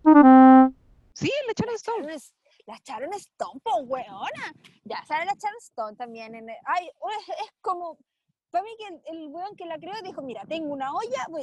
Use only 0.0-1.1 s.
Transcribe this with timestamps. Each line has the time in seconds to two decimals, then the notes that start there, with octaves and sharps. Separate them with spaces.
0.06 D#4
0.15 D4
0.23 C4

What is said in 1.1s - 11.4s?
Sí, la Sharon Stone. Sharon la Sharon Stone, po, weona. Ya, sale la Sharon Stone también. En el- ay, es, es como. Para mí que el, el weón que la creó dijo, mira, tengo una olla, voy